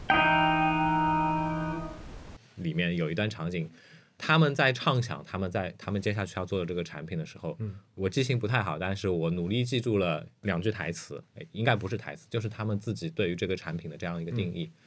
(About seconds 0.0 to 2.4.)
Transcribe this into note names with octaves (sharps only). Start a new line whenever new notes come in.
E3 D#4 G5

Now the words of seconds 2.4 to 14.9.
里面有一段场景，他们在畅想他们在他们接下去要做的这个产品的时候，嗯，我记性不太好，但是我努力记住了两句台词，哎应该不是台词，就是他们自己对于这个产品的这样一个定义、